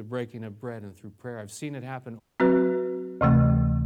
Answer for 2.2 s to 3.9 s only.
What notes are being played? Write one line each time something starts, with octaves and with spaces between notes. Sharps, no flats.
F#3 C4 F#4 B4
D2 C3 E3 A3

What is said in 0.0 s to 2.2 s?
breaking of bread, and through prayer. I've seen it happen